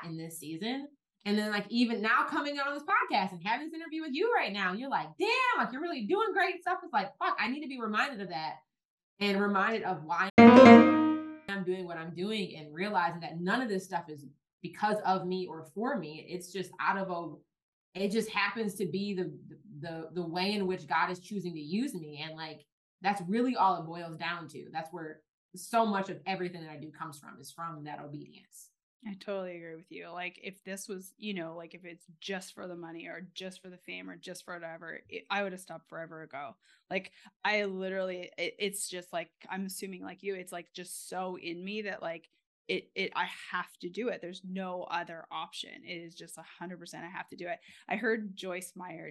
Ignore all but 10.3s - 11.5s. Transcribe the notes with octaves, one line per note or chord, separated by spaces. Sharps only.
A#3
B3
C4
A#3
D#4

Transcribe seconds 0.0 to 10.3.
in this season. And then like even now coming out on this podcast and having this interview with you right now, you're like, damn, like you're really doing great stuff. It's like, fuck, I need to be reminded of that and reminded of why